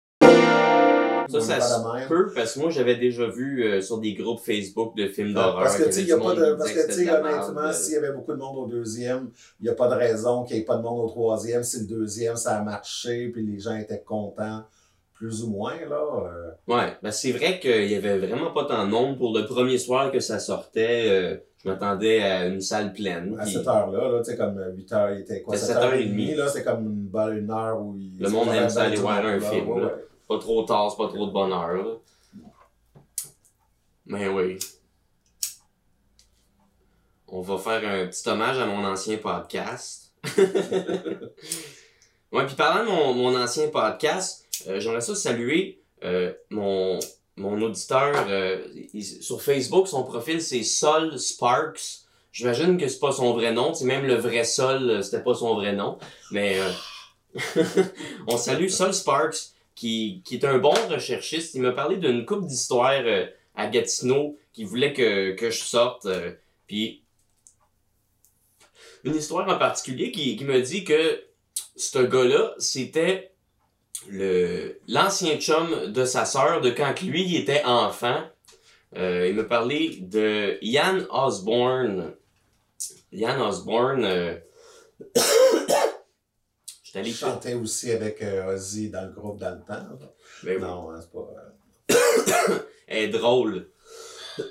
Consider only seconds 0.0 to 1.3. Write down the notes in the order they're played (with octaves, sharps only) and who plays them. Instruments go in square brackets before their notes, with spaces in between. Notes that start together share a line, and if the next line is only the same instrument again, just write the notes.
[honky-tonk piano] E3 A#3 C4 D4 F4 A#4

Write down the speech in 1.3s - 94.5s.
ça, ou ça se peut parce que moi j'avais déjà vu euh, sur des groupes Facebook de films d'horreur. Parce que, tu sais, il y a pas de, parce que, tu sais, honnêtement, s'il y avait beaucoup de monde au deuxième, il n'y a pas de raison qu'il n'y ait pas de monde au troisième. Si le deuxième, ça a marché, puis les gens étaient contents, plus ou moins, là. euh, Ouais, ben c'est vrai qu'il y avait vraiment pas tant de monde pour le premier soir que ça sortait. euh, je m'attendais à une salle pleine. à puis cette heure-là, là, tu sais, comme 8 heures, il était quoi, C'était 7h30, là, c'est comme une une heure où il... Le monde aime ça aller voir un là, film, ouais, là. ouais. pas trop tard, c'est pas trop de bonne heure. là. Mais oui. On va faire un petit hommage à mon ancien podcast. ouais, puis parlant de mon, mon ancien podcast, euh, j'aimerais ça saluer euh, mon, mon auditeur euh, sur Facebook, son profil c'est Sol Sparks. J'imagine que c'est pas son vrai nom, c'est même le vrai Sol, c'était pas son vrai nom, mais on salue Sol Sparks qui, qui est un bon recherchiste. Il m'a parlé d'une couple d'histoires euh, à Gatineau qui voulait que, que je sorte. puis une histoire en particulier qui, qui me dit que ce gars-là, c'était le l'ancien chum de sa sœur de quand lui il était enfant. Euh, il me parlait de Ian Osborne. Ian Osborne, euh, J'étais allé Il chantait aussi avec euh, Ozzy dans le groupe dans le temps. Ben oui. Non, hein, c'est pas... euh, Elle est drôle.